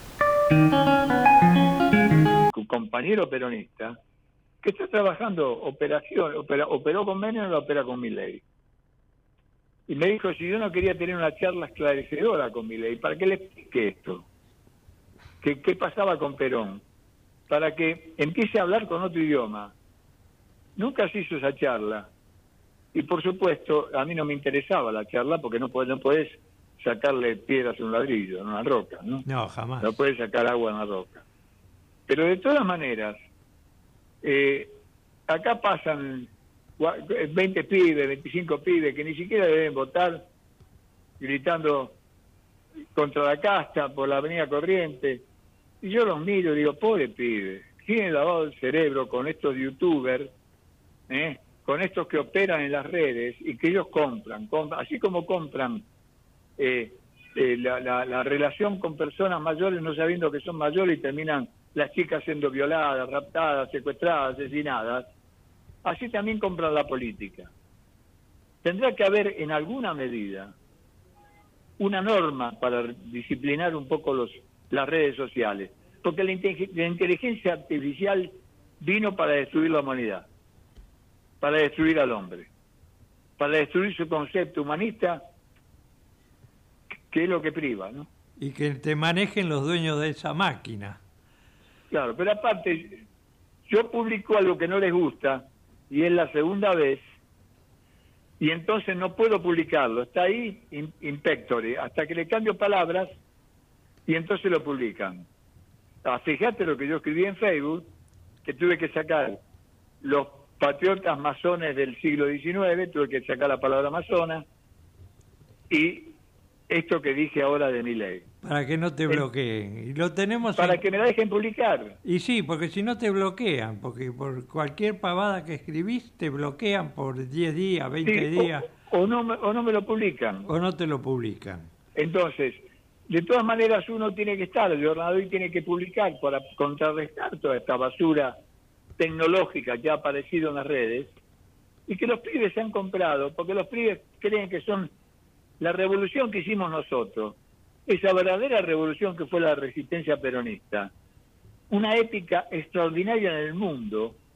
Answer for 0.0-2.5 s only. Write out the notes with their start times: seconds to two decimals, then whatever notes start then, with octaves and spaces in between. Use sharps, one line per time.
0.21 D5
0.51 D#3
0.72 C#4
0.87 C#4
1.10 B3
1.26 G#5
1.42 F3
1.56 C#4
1.80 F4
1.93 G#3
2.11 D#3
2.25 G#4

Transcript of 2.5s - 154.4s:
co- compañero peronista que está trabajando operación, opera- operó con Menem o lo opera con mi ley. Y me dijo si yo no quería tener una charla esclarecedora con mi ley, ¿para qué le explique esto? ¿Qué, ¿Qué pasaba con Perón? Para que empiece a hablar con otro idioma. Nunca se hizo esa charla. Y por supuesto, a mí no me interesaba la charla porque no podés, no podés sacarle piedras a un ladrillo, a una roca, ¿no? No, jamás. No puedes sacar agua en la roca. Pero de todas maneras, eh, acá pasan gua- 20 pibes, 25 pibes que ni siquiera deben votar gritando contra la casta por la avenida Corriente. Y yo los miro y digo, pobre pibe, tienen lavado el cerebro con estos youtubers, ¿eh? con estos que operan en las redes y que ellos compran, así como compran eh, eh, la, la- la relación con personas mayores no sabiendo que son mayores y terminan las chicas siendo violadas, raptadas, secuestradas, asesinadas, así también compran la política. Tendrá que haber en alguna medida una norma para disciplinar un poco los, las redes sociales, porque la, la inteligencia artificial vino para destruir la humanidad, para destruir al hombre, para destruir su concepto humanista, que es lo que priva, ¿no? Y que te manejen los dueños de esa máquina. Claro, pero aparte, yo publico algo que no les gusta y es la segunda vez y entonces no puedo publicarlo. Está ahí in, hasta que le cambio palabras y entonces lo publican. Ah, fíjate lo que yo escribí en Facebook, que tuve que sacar los patriotas masones del siglo XIX, tuve que sacar la palabra masona y esto que dije ahora de mi ley, Para que no te bloqueen. Y lo tenemos para en- que me la dejen publicar. Y sí, porque si no te bloquean, porque por cualquier pavada que escribís te bloquean por 10 días, 20 Sí, días, o, o no me, o no me lo publican. o no te lo publican. Entonces, de todas maneras uno tiene que estar, el gobernador tiene que publicar para contrarrestar toda esta basura tecnológica que ha aparecido en las redes y que los pibes se han comprado, porque los pibes creen que son la revolución que hicimos nosotros, esa verdadera revolución que fue la resistencia peronista, una épica extraordinaria en el mundo,